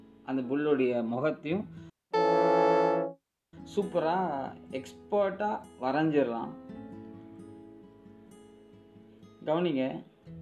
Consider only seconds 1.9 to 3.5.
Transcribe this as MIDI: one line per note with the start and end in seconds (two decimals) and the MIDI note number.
2.14 3.06 52
2.14 3.06 53
2.14 3.06 61
2.14 3.04 69